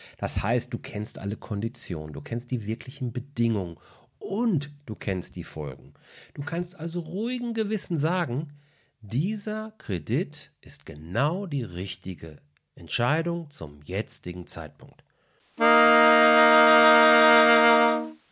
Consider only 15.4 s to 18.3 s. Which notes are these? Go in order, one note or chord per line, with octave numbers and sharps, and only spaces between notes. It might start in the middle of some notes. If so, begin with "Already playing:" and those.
A#3 D#4